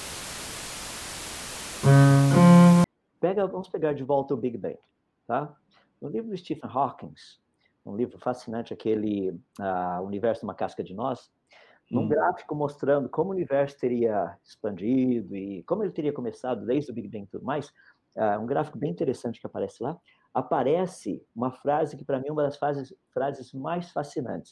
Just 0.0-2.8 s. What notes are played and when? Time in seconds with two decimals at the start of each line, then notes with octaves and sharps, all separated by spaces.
1.84 C#3
2.31 F3